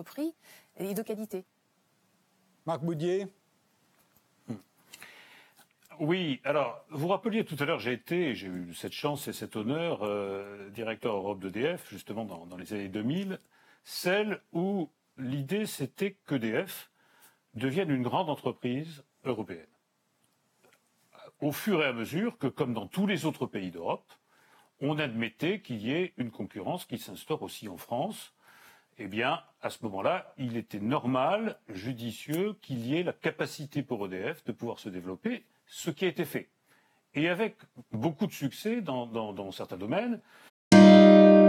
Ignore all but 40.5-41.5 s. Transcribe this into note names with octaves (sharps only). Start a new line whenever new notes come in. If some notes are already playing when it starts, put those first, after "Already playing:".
G3 D#4 F4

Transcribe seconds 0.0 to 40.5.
prix et de qualité. Marc Boudier. Oui, alors, vous rappeliez tout à l'heure, j'ai été, j'ai eu cette chance et cet honneur, euh, directeur Europe d'EDF, justement dans, dans, les années 2000 celle où l'idée c'était qu'EDF devienne une grande entreprise européenne. Au fur et à mesure que, comme dans tous les autres pays d'Europe, on admettait qu'il y ait une concurrence qui s'instaure aussi en France, eh bien, à ce moment-là, il était normal, judicieux, qu'il y ait la capacité pour EDF de pouvoir se développer, ce qui a été fait. Et avec beaucoup de succès dans, certains domaines,